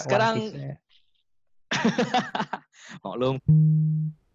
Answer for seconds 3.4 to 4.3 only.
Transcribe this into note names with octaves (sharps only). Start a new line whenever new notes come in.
D#3